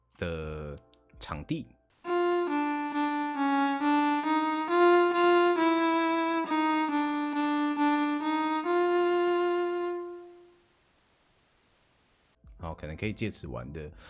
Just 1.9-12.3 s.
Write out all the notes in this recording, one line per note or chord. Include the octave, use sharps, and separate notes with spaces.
F4
D4
D4
C#4
D4
D#4
F4
F4
E4
D#4
D4
D4
D4
D#4
F4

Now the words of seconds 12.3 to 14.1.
好，可能可以借此玩的